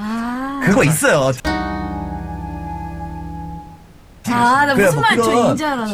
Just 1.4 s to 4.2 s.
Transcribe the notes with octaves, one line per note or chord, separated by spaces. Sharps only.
C2 F2 E3 G3 D4 D#4 F#4 G#5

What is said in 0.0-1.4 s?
아. 그거 있어요.